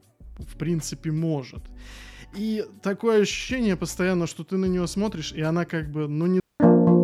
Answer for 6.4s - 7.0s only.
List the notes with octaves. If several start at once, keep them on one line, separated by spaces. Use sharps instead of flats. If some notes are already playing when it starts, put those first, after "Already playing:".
F3 A#3 D4
F3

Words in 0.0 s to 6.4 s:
в принципе может. И такое ощущение постоянно, что ты на нее смотришь, и она как бы, ну, не